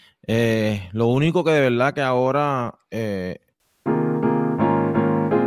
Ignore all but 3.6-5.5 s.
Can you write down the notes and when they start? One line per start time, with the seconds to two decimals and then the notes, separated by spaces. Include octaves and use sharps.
3.86 C3 D#3 A#3 F4 G#4
4.22 C3 D#3 A#3 F4 G#4
4.58 G#2 D#3 A#3 C#4 F4
4.94 G#2 D#3 A#3 C#4 F4
5.31 A#2 G#3 C4 F4 G#4